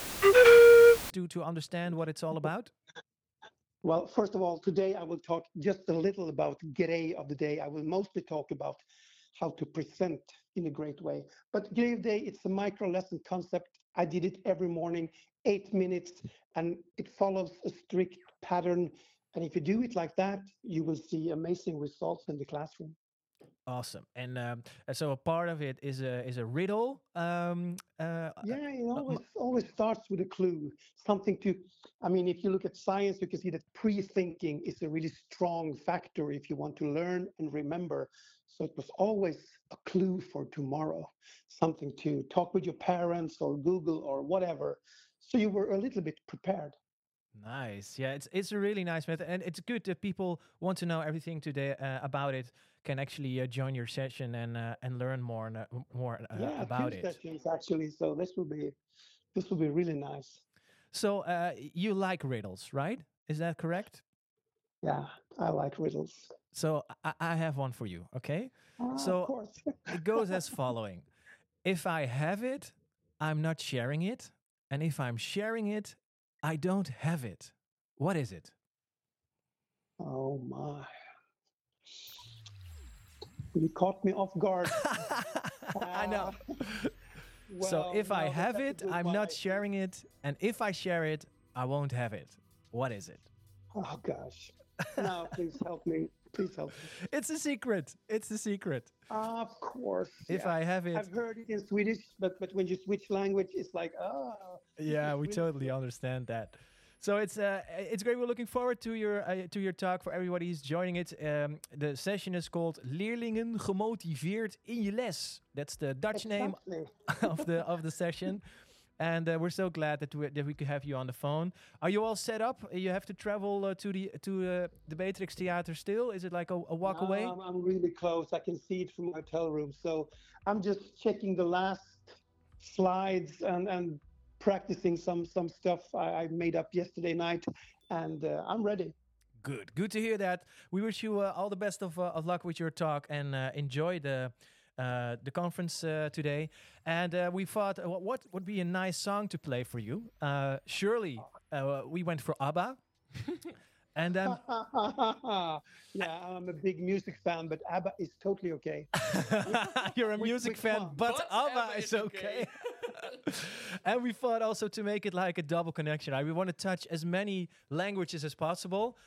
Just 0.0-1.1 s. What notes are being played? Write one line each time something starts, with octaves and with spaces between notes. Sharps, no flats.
G4
B4
A#4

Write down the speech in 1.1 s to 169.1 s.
to to understand what it's all about? Well, first of all, today I will talk just a little about Gray of the Day. I will mostly talk about how to present in a great way. But Gray of the Day, it's a micro lesson concept. I did it every morning, eight minutes, and it follows a strict pattern. And if you do it like that, you will see amazing results in the classroom. Awesome. And um, uh, so a part of it is a is a riddle. Um, uh, Yeah, it always always starts with a clue, something to. I mean, if you look at science, you can see that pre-thinking is a really strong factor if you want to learn and remember. So it was always a clue for tomorrow, something to talk with your parents or Google or whatever. So you were a little bit prepared. Nice. Yeah, it's it's a really nice method, and it's good that people want to know everything today uh, about it. Can actually uh, join your session and uh, and learn more and, uh, more uh, yeah, a about few it. sessions actually. So this will be, this will be really nice. So uh, you like riddles, right? Is that correct? Yeah, I like riddles. So I, I have one for you. Okay. Ah, so it goes as following: If I have it, I'm not sharing it, and if I'm sharing it, I don't have it. What is it? Oh my. You caught me off guard. I know. Well, so if I have it, I'm not sharing it, and if I share it, I won't have it. What is it? Oh gosh. No, please help me. Please help me. It's a secret. It's a secret. Of course. If yeah. I have it, I've heard it in Swedish, but but when you switch language, it's like oh. yeah, we totally understand that. So it's uh, it's great. We're looking forward to your uh, to your talk for everybody who's joining it. Um, the session is called Leerlingen gemotiveerd in je les. That's the Dutch name of the of the session. And uh, we're so glad that we, that we could have you on the phone. Are you all set up? You have to travel uh, to the to uh, the Beatrix Theater still. Is it like a, a walk No, away? I'm, I'm really close. I can see it from my hotel room. So I'm just checking the last slides and and practicing some some stuff I, I made up yesterday night, and uh, I'm ready. Good, good to hear that. We wish you uh, all the best of, uh, of luck with your talk and uh, enjoy the uh, the conference uh, today. And uh, we thought, uh, what- what would be a nice song to play for you? Uh, surely, uh, we went for ABBA. and then yeah, I'm a big music fan, but ABBA is totally okay. you're a music which fan, one? but But ABBA ABBA is is okay. and we thought also to make it like a double connection. Right? We want to touch as many languages as possible.